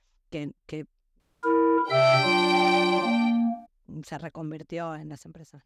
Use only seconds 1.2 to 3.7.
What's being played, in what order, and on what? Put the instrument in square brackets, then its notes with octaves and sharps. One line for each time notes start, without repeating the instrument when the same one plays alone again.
[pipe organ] E4 A#4
[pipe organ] C3 E5 E6 [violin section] D4 G5
[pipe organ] F#3 F4
A#3